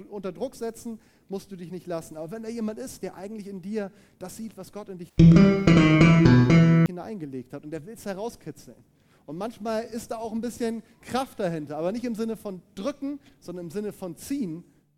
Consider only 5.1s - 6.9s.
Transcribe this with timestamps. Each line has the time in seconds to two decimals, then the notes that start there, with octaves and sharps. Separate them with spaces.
5.19 E3
5.36 G3
5.67 E3
5.77 D#3
6.01 E3
6.25 B2
6.50 E3